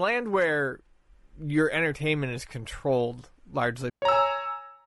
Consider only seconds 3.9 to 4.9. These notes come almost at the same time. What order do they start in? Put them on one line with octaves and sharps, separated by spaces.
C#5 A#5 E6 G#5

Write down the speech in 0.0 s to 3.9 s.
land where your entertainment is controlled largely